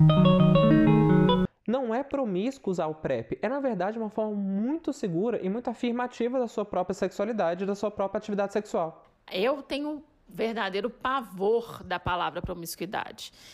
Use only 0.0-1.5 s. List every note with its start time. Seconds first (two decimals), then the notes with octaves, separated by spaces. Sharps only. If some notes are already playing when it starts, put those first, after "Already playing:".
Already playing: D#3
0.10 D#5
0.17 F#3
0.25 C#5
0.39 D#3 D#5
0.55 C#5
0.63 A3
0.71 D#4
0.86 D#3 G#4
1.09 F#3
1.29 B4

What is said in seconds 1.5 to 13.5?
Não é promíscuo usar o PrEP, é na verdade uma forma muito segura e muito afirmativa da sua própria sexualidade, da sua própria atividade sexual. Eu tenho verdadeiro pavor da palavra promiscuidade.